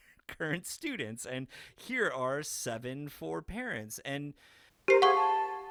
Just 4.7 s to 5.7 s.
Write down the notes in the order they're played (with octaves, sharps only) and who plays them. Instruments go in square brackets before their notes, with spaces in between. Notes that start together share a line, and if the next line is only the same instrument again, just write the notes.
[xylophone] G4 C7 [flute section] A#4 C5
[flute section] F4 G#4 [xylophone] F#5 C#6
[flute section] A5